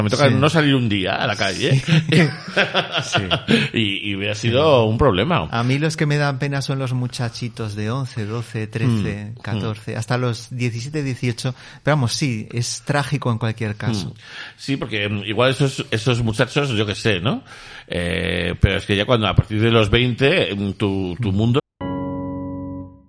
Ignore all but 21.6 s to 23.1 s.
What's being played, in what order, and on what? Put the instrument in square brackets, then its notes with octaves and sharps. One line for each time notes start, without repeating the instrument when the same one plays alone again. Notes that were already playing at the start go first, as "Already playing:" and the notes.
[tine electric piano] G#1 C#2 F#2 C#4 C#5 B5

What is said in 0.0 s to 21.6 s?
me toca Sí. no salir un día a la calle. y, y me ha sido un problema. A mí los que me dan pena son los muchachitos de 11, 12, 13, Mm, 14, hasta los 17, 18. Pero vamos, sí, es trágico en cualquier caso. Sí, porque mm, igual esos, esos muchachos, yo que sé, ¿no? Eh, pero es que ya cuando a partir de los 20, mm, tu, tu mundo